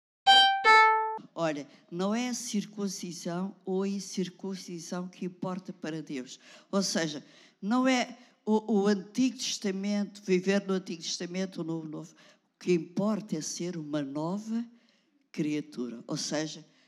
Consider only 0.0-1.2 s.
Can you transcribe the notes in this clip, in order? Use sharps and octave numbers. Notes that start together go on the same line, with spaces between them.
G5
A4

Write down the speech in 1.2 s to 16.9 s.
Olha, não é a circuncisão ou a incircuncisão que importa para Deus. Ou seja, não é o, o Antigo Testamento, viver no Antigo Testamento no Novo. O que importa é ser uma nova criatura. Ou seja,